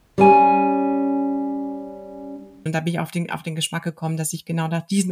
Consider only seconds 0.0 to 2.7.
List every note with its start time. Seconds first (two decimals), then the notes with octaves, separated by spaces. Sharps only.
0.18 G3 C#4 G#5